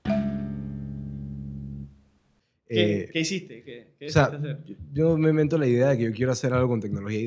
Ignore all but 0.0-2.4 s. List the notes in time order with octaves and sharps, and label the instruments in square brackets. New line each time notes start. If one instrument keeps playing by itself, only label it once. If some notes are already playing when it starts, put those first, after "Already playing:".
[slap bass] C#2 G2 [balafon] G3 G#3 E5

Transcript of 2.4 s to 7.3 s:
¿Qué, Eh, qué hiciste? ¿Qué, qué o sea, hacer? yo, yo me invento la idea de que yo quiero hacer algo con tecnología y